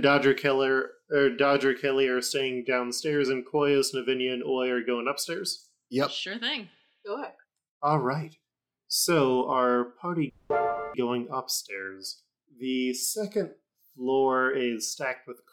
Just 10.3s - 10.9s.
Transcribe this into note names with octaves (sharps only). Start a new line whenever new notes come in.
A4 D5 F5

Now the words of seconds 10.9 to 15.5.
going upstairs. The second floor is stacked with